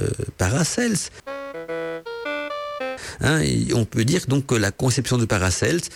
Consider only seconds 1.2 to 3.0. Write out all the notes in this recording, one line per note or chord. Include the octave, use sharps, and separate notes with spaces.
C#4
E3
E3
A#4
D4
D5
C4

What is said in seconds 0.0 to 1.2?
Paracels,